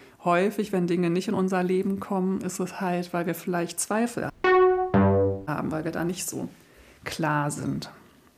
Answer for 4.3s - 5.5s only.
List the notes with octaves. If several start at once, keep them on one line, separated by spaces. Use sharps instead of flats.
F#4
G2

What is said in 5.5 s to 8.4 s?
haben, weil wir da nicht so klar sind.